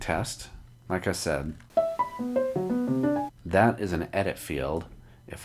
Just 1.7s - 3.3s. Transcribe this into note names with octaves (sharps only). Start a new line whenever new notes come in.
E5
B5
B3
C5
F#3
B3
C3
D4
G#5